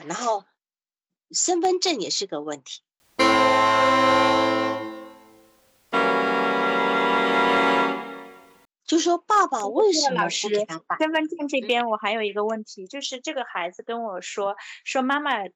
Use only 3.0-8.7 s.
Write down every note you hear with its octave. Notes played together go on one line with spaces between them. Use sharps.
A2 C4
E3 F#3 G3 A#3 C#4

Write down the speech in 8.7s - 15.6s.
就是说爸爸为什么不老师给他办？身份证这边我还有一个问题，就是这个孩子跟我说，说妈妈